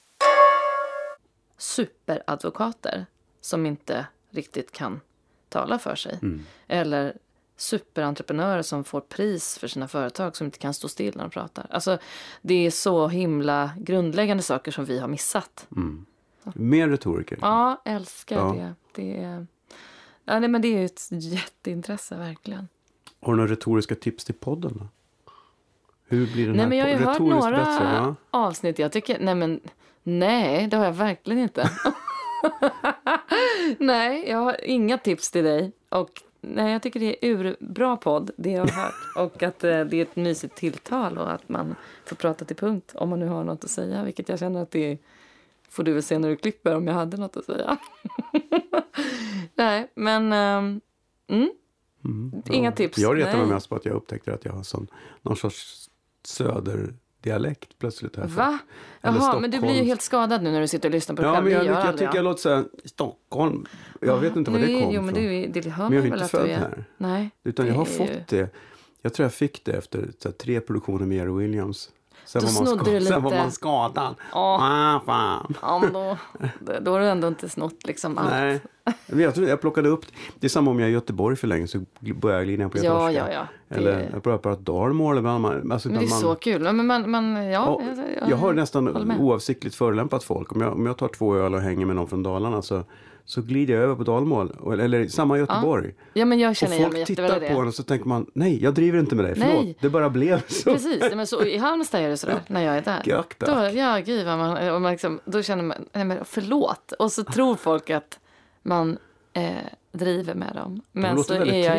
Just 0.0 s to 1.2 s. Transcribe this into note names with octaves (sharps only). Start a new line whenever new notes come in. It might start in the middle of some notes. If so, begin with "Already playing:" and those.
C#5 D5 F5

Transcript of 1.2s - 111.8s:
superadvokater som inte riktigt kan tala för sig. Eller superentreprenörer som får pris för sina företag som inte kan stå still när de pratar. Alltså, det är så himla grundläggande saker som vi har missat. Mer retoriker. Ja, älskar Ja. det. Det är, ja, nej, men det är ett jätteintresse verkligen. Har du några retoriska tips till podden då? Hur blir den Nej, här men jag har ju hört några bättre? Va? avsnitt. Jag tycker, nej men, nej, det har jag verkligen inte. nej, jag har inga tips till dig. Och nej, jag tycker det är urbra podd, det jag har hört. Och att eh, det är ett mysigt tilltal och att man får prata till punkt om man nu har något att säga. Vilket jag känner att det får du väl se när du klipper om jag hade något att säga. nej, men ehm, mm, inga tips. Jag retar mig mest på att jag upptäckte att jag har sån, någon sorts söderdialekt plötsligt. Här Va? Jaha, men du blir ju helt skadad nu när du sitter och lyssnar på dig Ja, men Det jag, jag, jag tycker jag låter så här, Stockholm. Jag vet inte var det kom Jo, men ifrån. det, det hör Men jag är inte född är. här. Nej. Utan jag det har fått ju- det. Jag tror jag fick det efter här, tre produktioner med Jerry Williams. Sen Då var man, snodde du sen var lite. man skadad. Ja. Ah, fan. Ja, men då, då har du ändå inte snott liksom allt. Nej. Men jag, tror, jag plockade upp, det är samma om jag är i Göteborg för länge så börjar jag glida in på Ja, göteborgska. ja, ja. Det- Eller jag börjar prata dalmål. Alltså, Men det är man, så kul. Men man, man, ja, Ja, jag, jag har nästan oavsiktligt förolämpat folk. Om jag, om jag tar två öl och hänger med någon från Dalarna så, så glider jag över på dalmål. Och- Eller samma Göteborg. Ja, men jag Och känner mig folk tittar på det. en och så tänker man, nej jag driver inte med dig, Nej. förlåt. Det bara blev så. Precis, men så, i Halmstad är det sådär när jag är där. Då, ja, gud vad man, och man liksom, då känner man, nej men förlåt. Och så tror folk att man eh, driver med dem. Men låter så är jag trevliga.